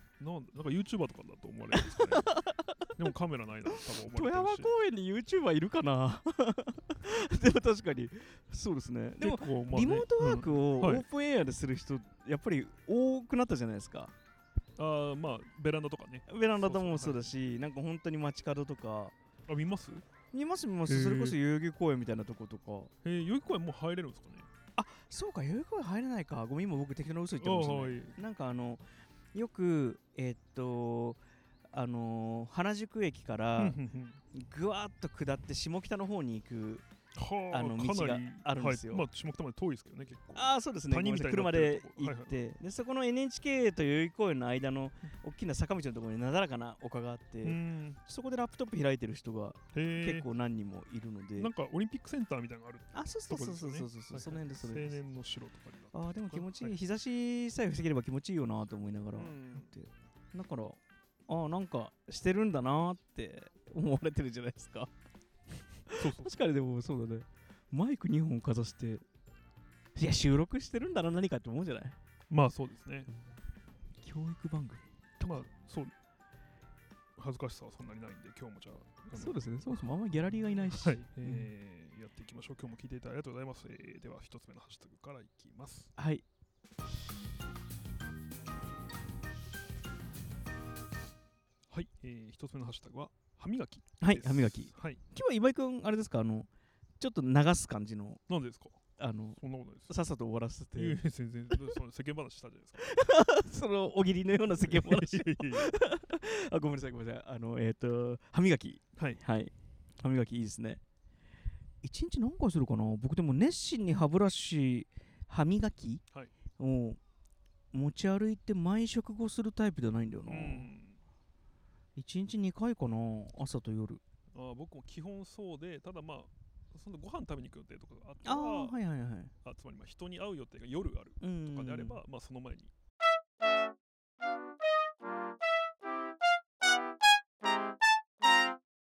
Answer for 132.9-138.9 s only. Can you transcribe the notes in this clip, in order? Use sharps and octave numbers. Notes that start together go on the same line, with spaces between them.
E5
A3 C#4 F#4 E5
B3 D4 F#4 F5
D#5
G3 A#3 D4 F4
E5
C4 E4 G4
F5
B3 E4 G4 F#5
G#5
G#3 C4 E4 G4 A#5
A5
G#3 C4 F4 A#5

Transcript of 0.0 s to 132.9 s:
なんなんか YouTuber とかだと思われるんですかね。でもカメラないな多分富。山公園に YouTuber いるかな？でも確かに。そうですね。でもね。リモートワークをオはい。ープンエアでする人、やっぱり多くなったじゃないですか？うんあーまあベランダとかね。ベランダともそうだしなんか本当に街角とか。あ見ます？見ます見ます。それこそ代々木公園みたいなとことか。えー、代々木公園もう入れるんですかね？そうか代々木公園入れないか。ごめん今僕適当な嘘言ってましたねあはい。なんかあのよくえーっとあのー原宿駅からぐわーっと下って下北の方に行くはああの道があるんですよ。はい、まあ下北まで遠いですけどね結構。ああそうですね。谷みたいにな車ってるでとこ。行って、でそこの NHK と代々木公園の間の 大きな坂道のところになだらかな丘があって、うん。そこでラップトップ開いてる人が結構何人もいるので、なんかオリンピックセンターみたいなのがあるあそうそうそうそうそうそう、とこですよねその辺でそ青れです。年の城とかにあーでも気持ちいい、はい。日差しさえ防げれば気持ちいいよなと思いながら、だからあーなんかしてるんだなって思われてるじゃないですかそうそう確かにでもそうだね。マイク2本かざして いや収録してるんだな何かって思うじゃない？まあそうですね。教育番組。まあそう。恥ずかしさはそんなにないんで今日もじゃあそうですね。そもそもあんまりギャラリーがいないし、はい、えーやっていきましょう。今日も聞いていただいてありがとうございます、えーでは一つ目のハッシュタグからいきます。はい。はい、えー一つ目のハッシュタグは歯磨き。はい歯磨き。はい。今日は今井君あれですか？あのちょっと流す感じの。なんでですか？あのそんなことですさっさと終わらせて。や全然その世間話したじゃないですか。そのおぎりのような世間話あごめんなさいごめんなさい。あのえっ、と歯磨き。はい。はい。歯磨きいいですね。一日何回するかな？僕でも熱心に歯ブラシ歯磨きはい。を持ち歩いて毎食後するタイプじゃないんだような、ん 一日2回かな 朝と夜。あー僕も基本そうでただまあそのご飯食べに行く予定とかがあったあらあはいはいはいあつまりまあ人に会う予定が夜あるうんとかであれば、まあ、その前に